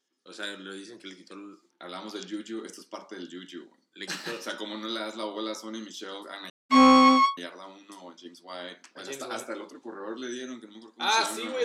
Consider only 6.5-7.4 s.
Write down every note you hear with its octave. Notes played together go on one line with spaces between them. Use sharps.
C4 C#6